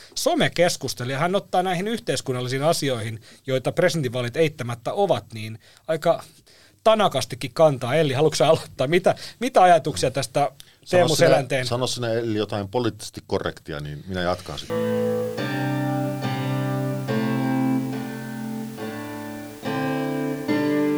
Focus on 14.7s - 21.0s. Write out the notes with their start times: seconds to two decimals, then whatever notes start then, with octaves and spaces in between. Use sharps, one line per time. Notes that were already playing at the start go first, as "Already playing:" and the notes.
Already playing: A2 E3 A3
15.37 C3 G3 D4
16.22 C3 G3 D4
17.08 C3 A3 C4 E4
17.93 C3 A3 D4
18.78 A2 A3 D4
19.63 D3 C4 E4
20.48 D3 G3 D4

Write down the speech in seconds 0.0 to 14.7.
somekeskustelija. Hän ottaa näihin yhteiskunnallisiin asioihin, joita presidentinvaalit eittämättä ovat, niin aika tanakastikin kantaa. Eli haluatko aloittaa? Mitä, mitä ajatuksia tästä Teemu sano Selänteen. Sano sinä Elli jotain poliittisesti korrektia, niin minä jatkan sitä.